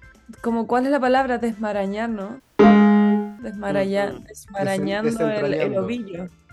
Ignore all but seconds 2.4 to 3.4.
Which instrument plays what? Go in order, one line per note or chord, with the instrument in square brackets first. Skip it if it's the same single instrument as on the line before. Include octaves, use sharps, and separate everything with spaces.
[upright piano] G#3 F5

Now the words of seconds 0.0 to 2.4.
como, ¿cuál es la palabra? Desmarañar, ¿no?